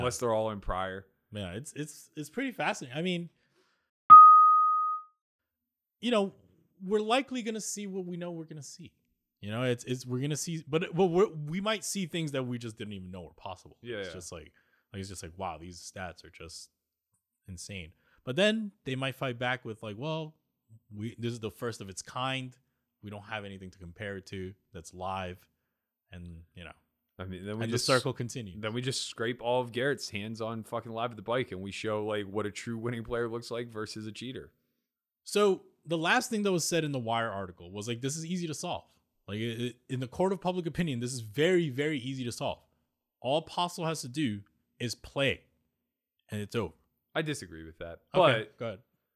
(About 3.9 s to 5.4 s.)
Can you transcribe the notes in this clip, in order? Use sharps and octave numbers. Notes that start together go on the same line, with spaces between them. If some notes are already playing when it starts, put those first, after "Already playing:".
D#6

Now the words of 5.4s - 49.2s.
you know, we're likely gonna see what we know we're gonna see. You know, it's it's we're gonna see, but but we're, we might see things that we just didn't even know were possible. Yeah, it's yeah. just like like it's just like wow, these stats are just insane. But then they might fight back with like, well, we this is the first of its kind. We don't have anything to compare it to that's live, and you know, I mean, then we and just the circle continue. Then we just scrape all of Garrett's hands on fucking live at the bike, and we show like what a true winning player looks like versus a cheater. So the last thing that was said in the Wire article was like, this is easy to solve. Like it, in the court of public opinion, this is very, very easy to solve. All Apostle has to do is play, and it's over. I disagree with that, but okay, go ahead.